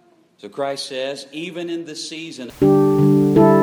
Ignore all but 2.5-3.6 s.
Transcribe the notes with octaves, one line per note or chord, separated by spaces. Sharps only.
D3 G3 D4 G4
D3 G3
D3 G3 E4 A4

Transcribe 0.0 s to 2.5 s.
So Christ says, even in the season